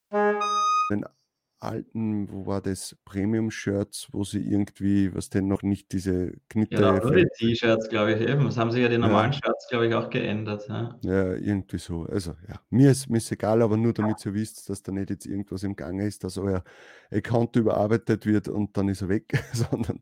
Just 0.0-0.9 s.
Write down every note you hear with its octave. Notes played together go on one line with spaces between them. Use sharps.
G#3
D#6